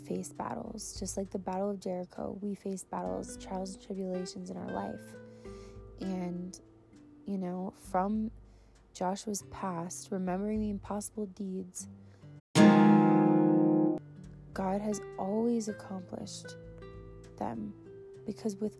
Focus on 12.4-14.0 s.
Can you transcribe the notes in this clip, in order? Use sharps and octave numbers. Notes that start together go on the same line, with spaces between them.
D#3 F3 F#3 G#3 B3